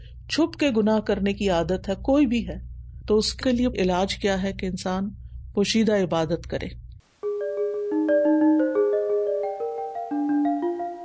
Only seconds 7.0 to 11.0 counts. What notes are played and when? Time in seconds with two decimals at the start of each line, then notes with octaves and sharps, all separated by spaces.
7.23 G#4
7.41 D5
7.57 G#4
7.74 G#4
7.92 D#4
8.09 D5
8.25 D#4
8.41 D#4
8.60 C5
8.75 G#4
8.93 D#5
9.10 G#4
9.27 D5
9.43 G5
9.60 A#4
9.78 G5
9.95 F5
10.11 D4
10.29 D4
10.45 F5
10.62 F4
10.80 F5